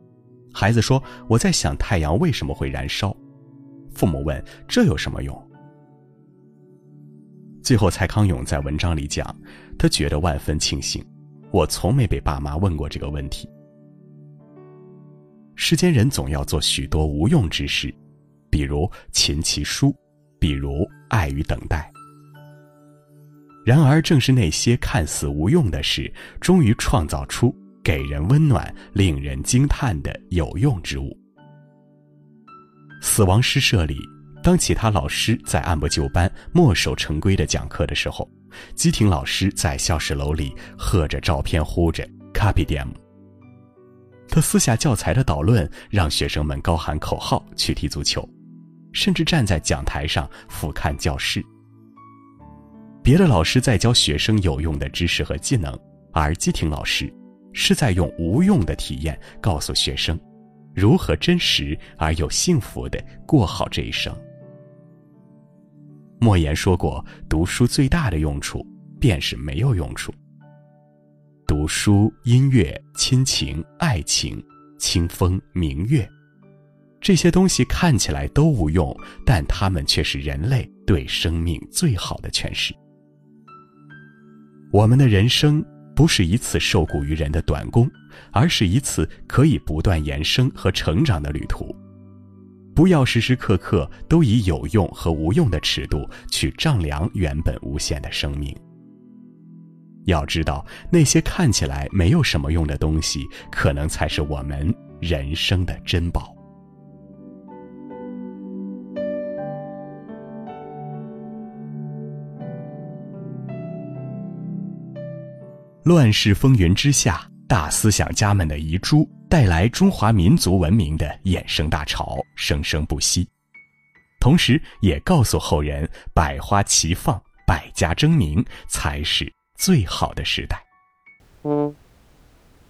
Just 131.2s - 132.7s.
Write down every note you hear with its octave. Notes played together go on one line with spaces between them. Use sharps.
D3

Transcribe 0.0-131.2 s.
孩子说：“我在想太阳为什么会燃烧。”父母问：“这有什么用？”最后，蔡康永在文章里讲，他觉得万分庆幸，我从没被爸妈问过这个问题。世间人总要做许多无用之事，比如琴棋书，比如爱与等待。然而，正是那些看似无用的事，终于创造出给人温暖、令人惊叹的有用之物。死亡诗社里，当其他老师在按部就班、墨守成规的讲课的时候，基廷老师在教室楼里喝着照片，呼着 “Copy d m 他撕下教材的导论，让学生们高喊口号去踢足球，甚至站在讲台上俯瞰教室。别的老师在教学生有用的知识和技能，而基廷老师是在用无用的体验告诉学生，如何真实而又幸福的过好这一生。莫言说过，读书最大的用处便是没有用处。读书、音乐、亲情、爱情、清风、明月，这些东西看起来都无用，但它们却是人类对生命最好的诠释。我们的人生不是一次受雇于人的短工，而是一次可以不断延伸和成长的旅途。不要时时刻刻都以有用和无用的尺度去丈量原本无限的生命。要知道，那些看起来没有什么用的东西，可能才是我们人生的珍宝。乱世风云之下，大思想家们的遗珠带来中华民族文明的衍生大潮，生生不息。同时，也告诉后人：百花齐放，百家争鸣，才是最好的时代。